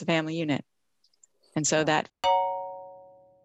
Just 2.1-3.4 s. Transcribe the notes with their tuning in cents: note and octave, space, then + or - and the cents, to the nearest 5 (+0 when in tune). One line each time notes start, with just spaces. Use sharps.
C#5 +0 F#5 +0 A#5 +0